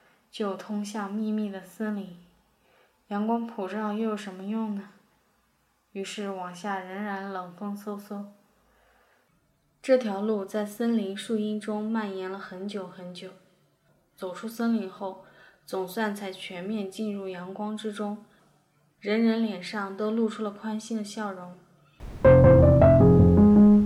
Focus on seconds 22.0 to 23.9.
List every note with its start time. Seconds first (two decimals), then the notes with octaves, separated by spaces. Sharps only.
22.25 F1 C5
22.44 E2 C5
22.62 F1 D5
22.81 F1 E5
23.00 F2 G#4
23.19 F2
23.37 G#3
23.56 G#3